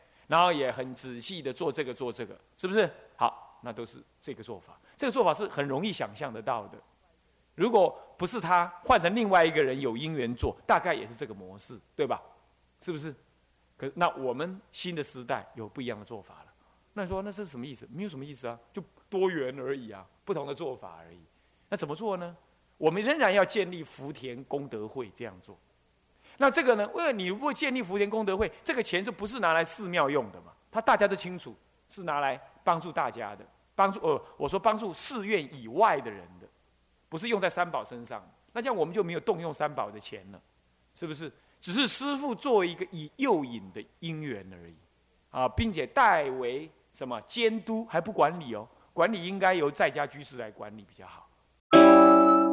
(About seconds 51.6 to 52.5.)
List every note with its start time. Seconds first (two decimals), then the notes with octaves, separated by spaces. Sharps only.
51.73 G3 C#4 E4 E6